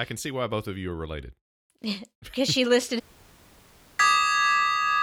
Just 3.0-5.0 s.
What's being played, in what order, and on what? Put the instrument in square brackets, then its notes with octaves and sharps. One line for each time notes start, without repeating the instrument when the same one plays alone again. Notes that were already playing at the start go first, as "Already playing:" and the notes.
[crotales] D6 D#6 G#6 B6